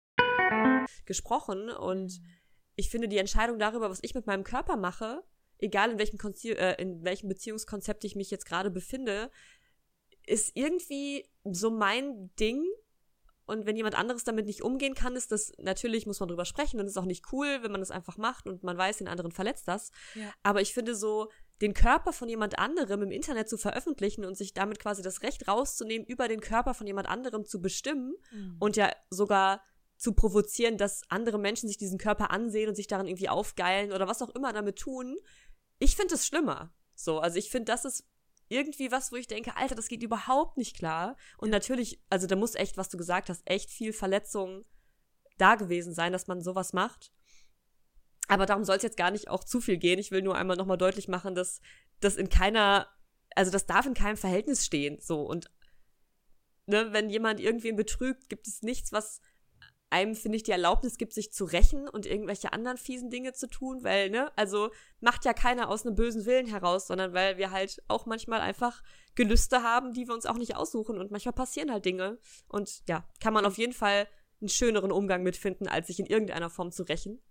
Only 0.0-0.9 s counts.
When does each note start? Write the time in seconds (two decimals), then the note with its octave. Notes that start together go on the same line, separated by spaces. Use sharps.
0.19 B4
0.39 F#4
0.51 A3
0.65 C4